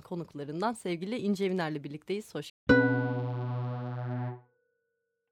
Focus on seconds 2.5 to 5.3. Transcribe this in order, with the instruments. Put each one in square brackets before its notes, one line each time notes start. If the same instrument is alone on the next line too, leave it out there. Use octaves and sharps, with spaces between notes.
[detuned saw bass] B2 [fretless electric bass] C4 C#4 [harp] B4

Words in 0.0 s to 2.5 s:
konuklarından sevgili İnce Eviner'le birlikteyiz. Hoş